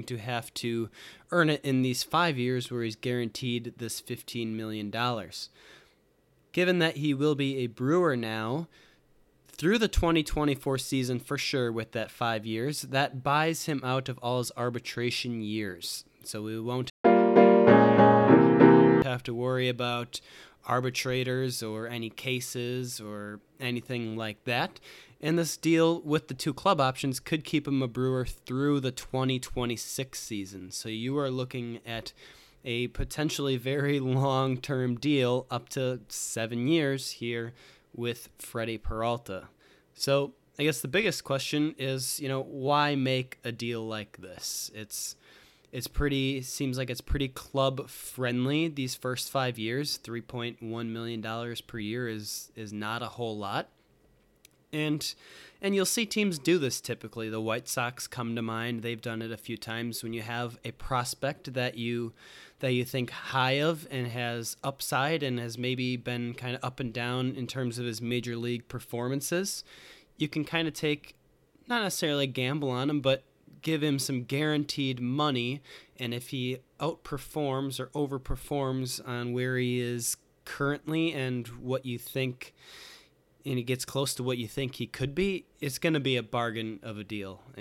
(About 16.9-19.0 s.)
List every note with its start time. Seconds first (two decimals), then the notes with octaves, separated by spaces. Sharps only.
17.04 G3 A#3 F4
17.36 G3 A#3 F4
17.67 A#2 G#3 C#4
17.97 A#2 G#3 C#4
18.28 C3 E3 A#3
18.60 C3 E3 A#3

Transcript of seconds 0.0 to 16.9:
to have to earn it in these five years where he's guaranteed this $15 million. Given that he will be a brewer now, through the 2024 season for sure with that five years, that buys him out of all his arbitration years. So we won't